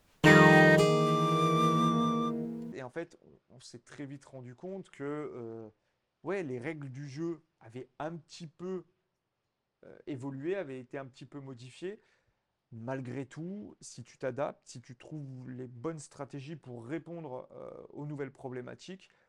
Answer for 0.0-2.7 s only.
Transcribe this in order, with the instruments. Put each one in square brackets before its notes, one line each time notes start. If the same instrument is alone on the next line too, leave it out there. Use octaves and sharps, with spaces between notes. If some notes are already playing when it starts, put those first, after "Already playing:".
[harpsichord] F2 G3 [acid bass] D#3 [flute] D#4
[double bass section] E3 A#3 [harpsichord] G#4 [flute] D6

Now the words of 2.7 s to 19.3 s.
Et en fait, on, s'est très vite rendu compte que euh, ouais, les règles du jeu avaient un petit peu euh, évolué, avaient été un petit peu modifiées. Malgré tout, si tu t'adaptes, si tu trouves les bonnes stratégies pour répondre euh, aux nouvelles problématiques,